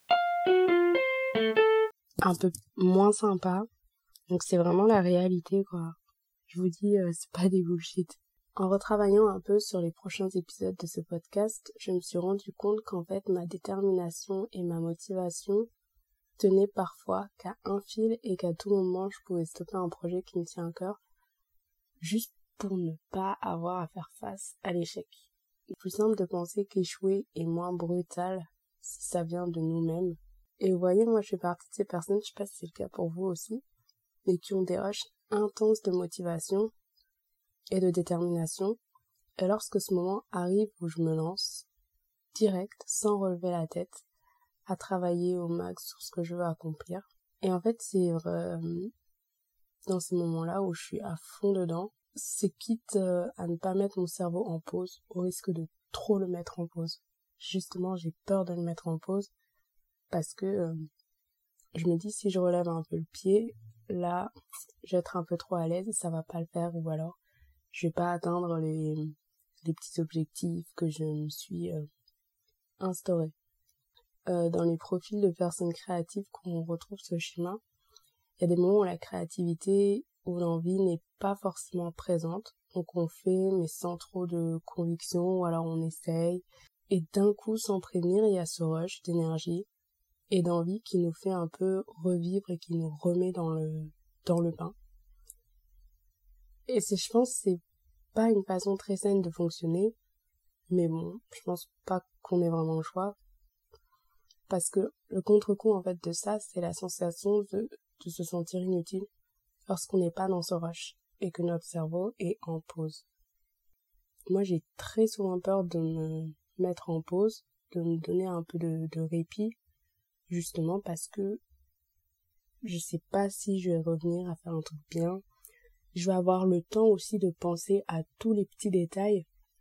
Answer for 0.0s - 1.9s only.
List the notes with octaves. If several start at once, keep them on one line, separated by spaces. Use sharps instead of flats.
F5
F#4
F4
C5
A3
A4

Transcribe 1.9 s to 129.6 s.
un peu moins sympas. Donc c'est vraiment la réalité quoi. Je vous dis euh, c'est pas des bullshit. En retravaillant un peu sur les prochains épisodes de ce podcast, je me suis rendu compte qu'en fait ma détermination et ma motivation tenaient parfois qu'à un fil et qu'à tout moment je pouvais stopper un projet qui me tient à cœur juste pour ne pas avoir à faire face à l'échec. Il est plus simple de penser qu'échouer est moins brutal si ça vient de nous-mêmes. Et vous voyez, moi je fais partie de ces personnes, je sais pas si c'est le cas pour vous aussi, mais qui ont des rushs intenses de motivation et de détermination. Et lorsque ce moment arrive où je me lance, direct, sans relever la tête, à travailler au max sur ce que je veux accomplir. Et en fait, c'est euh, dans ces moments-là où je suis à fond dedans, c'est quitte euh, à ne pas mettre mon cerveau en pause, au risque de trop le mettre en pause. Justement, j'ai peur de le mettre en pause parce que euh, je me dis si je relève un peu le pied, là, je vais être un peu trop à l'aise ça va pas le faire ou alors je vais pas atteindre les, les petits objectifs que je me suis euh, instauré. Euh, dans les profils de personnes créatives qu'on retrouve ce schéma, il y a des moments où la créativité ou l'envie n'est pas forcément présente. Donc on fait mais sans trop de conviction ou alors on essaye. Et d'un coup, sans prévenir, il y a ce rush d'énergie et d'envie qui nous fait un peu revivre et qui nous remet dans le, dans le bain. Et c'est, je pense, c'est pas une façon très saine de fonctionner. Mais bon, je pense pas qu'on ait vraiment le choix. Parce que le contre-coup, en fait, de ça, c'est la sensation de, de se sentir inutile lorsqu'on n'est pas dans ce rush et que notre cerveau est en pause. Moi, j'ai très souvent peur de me mettre en pause, de me donner un peu de, de répit, justement parce que je sais pas si je vais revenir à faire un truc bien. Je vais avoir le temps aussi de penser à tous les petits détails